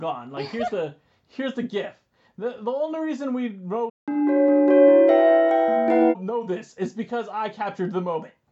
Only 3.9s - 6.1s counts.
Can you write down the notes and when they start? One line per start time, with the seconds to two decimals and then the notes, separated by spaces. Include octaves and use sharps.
4.08 D4
4.27 F#4 C#5
4.48 D4
4.68 F#4 C#5
4.88 E4
5.08 B4 E5 G5
5.28 E4
5.48 B4 E5 G5
5.68 A#3
5.88 E4 B4 F#5